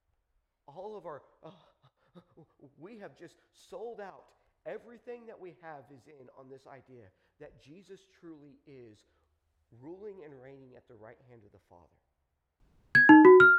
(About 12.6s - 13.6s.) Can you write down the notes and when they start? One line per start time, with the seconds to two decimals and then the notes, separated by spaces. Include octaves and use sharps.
12.95 G#6
13.09 D#4
13.25 F#4
13.40 F6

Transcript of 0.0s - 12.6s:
All of our, uh, we have just sold out. Everything that we have is in on this idea that Jesus truly is ruling and reigning at the right hand of the Father.